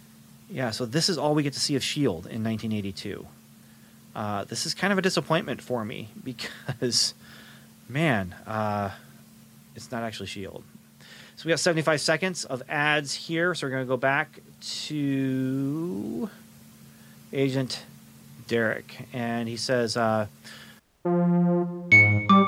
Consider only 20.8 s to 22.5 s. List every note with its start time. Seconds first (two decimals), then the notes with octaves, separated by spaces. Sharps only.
21.05 F3
21.92 G#2 C#7
22.29 G3 D6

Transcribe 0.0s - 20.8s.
yeah, so this is all we get to see of Shield in 1982. Uh, this is kind of a disappointment for me because, man, uh, it's not actually Shield. So we got 75 seconds of ads here. So we're going to go back to Agent Derek, and he says, uh,